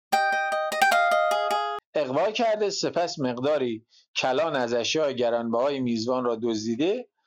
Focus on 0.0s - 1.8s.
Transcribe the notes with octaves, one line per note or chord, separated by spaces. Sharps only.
D#5 G5
D#5
D#5
D#5
G5
D#5 F5
D#5
G#4
G#4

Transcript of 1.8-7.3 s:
اقوا کرده سپس مقداری کلان از اشیاء گرانبهای میزبان را دزدیده